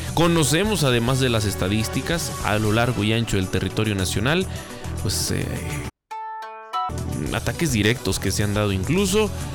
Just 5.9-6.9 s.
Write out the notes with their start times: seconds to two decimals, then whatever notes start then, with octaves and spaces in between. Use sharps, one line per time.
6.11 A4
6.42 A3
6.73 F#4 B5 E6